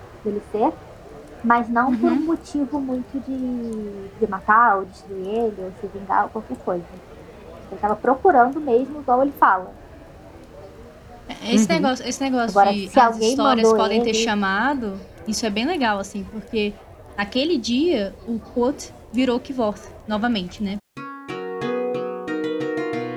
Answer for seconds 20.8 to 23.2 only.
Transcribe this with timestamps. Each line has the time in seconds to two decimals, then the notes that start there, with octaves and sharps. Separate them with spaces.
20.97 C#4
21.28 F#3 A#4
21.61 B3 G#4
21.94 F#3
22.28 D#4 A#4
22.44 B4
22.60 F#3 A#4
22.77 F4
22.93 B2 F4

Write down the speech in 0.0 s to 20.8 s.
dele ser. Mas não por um motivo muito de, de matar ou destruir ele, ou se vingar ou qualquer coisa. Ele estava procurando mesmo, igual ele fala. Esse negócio, esse negócio Agora, de se as histórias podem ter ele- chamado, isso é bem legal, assim, porque aquele dia o Kot virou Kvorth novamente, né?